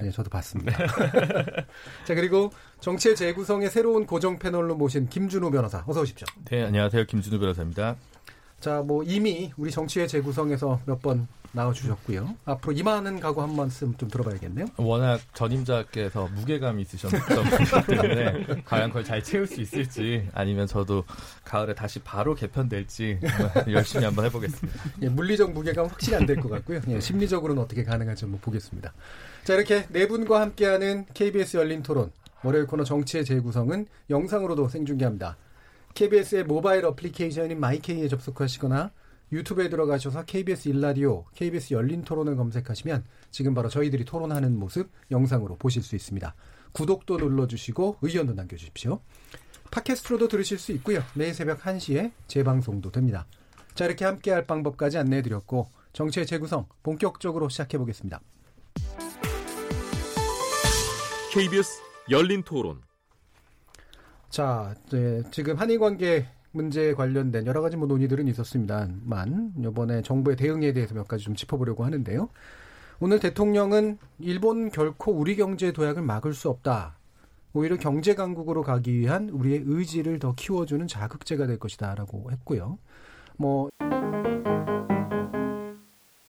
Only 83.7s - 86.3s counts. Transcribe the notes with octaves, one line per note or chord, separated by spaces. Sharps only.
D#2 D4
C4
D#3 G#3
G#3
G#1 A#3
G#2 D#3 G#3
G#1 G#3
G#2 D#3 G3
G1 G#3
F2 C3 G#3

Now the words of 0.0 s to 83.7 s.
네 저도 봤습니다. 자 그리고 정치의 재구성의 새로운 고정 패널로 모신 김준호 변호사 어서 오십시오. 네, 안녕하세요. 김준호 변호사입니다. 자, 뭐 이미 우리 정치의 재구성에서 몇번 나와주셨고요. 앞으로 이만한 각오 한 말씀 좀 들어봐야겠네요. 워낙 전임자께서 무게감이 있으셨기 때문에 과연 그걸 잘 채울 수 있을지 아니면 저도 가을에 다시 바로 개편될지 열심히 한번 해보겠습니다. 예, 물리적 무게감 확실히 안될것 같고요. 예, 심리적으로는 어떻게 가능한지 한번 보겠습니다. 자, 이렇게 네 분과 함께하는 KBS 열린 토론 월요일 코너 정치의 재구성은 영상으로도 생중계합니다. KBS의 모바일 어플리케이션인 마이케이에 접속하시거나 유튜브에 들어가셔서 KBS 일라디오, KBS 열린 토론을 검색하시면 지금 바로 저희들이 토론하는 모습 영상으로 보실 수 있습니다. 구독도 눌러주시고 의견도 남겨주십시오. 팟캐스트로도 들으실 수 있고요. 매일 새벽 1시에 재방송도 됩니다. 자 이렇게 함께할 방법까지 안내해드렸고 정치의 재구성 본격적으로 시작해보겠습니다. KBS 열린 토론 자, 네, 지금 한일 관계 문제에 관련된 여러 가지 뭐 논의들은 있었습니다만 이번에 정부의 대응에 대해서 몇 가지 좀 짚어보려고 하는데요. 오늘 대통령은 일본 결코 우리 경제 도약을 막을 수 없다. 오히려 경제 강국으로 가기 위한 우리의 의지를 더 키워주는 자극제가 될 것이다라고 했고요. 뭐